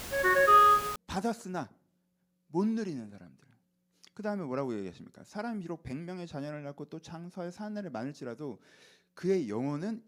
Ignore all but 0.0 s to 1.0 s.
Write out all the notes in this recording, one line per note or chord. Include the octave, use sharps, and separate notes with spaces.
C#5
F#4
C#5
G#4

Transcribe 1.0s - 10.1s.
받았으나 못 누리는 사람들. 그 다음에 뭐라고 얘기하십니까? 사람이 비록 100명의 자녀를 낳고 또 창서의 사내를 많을지라도 그의 영혼은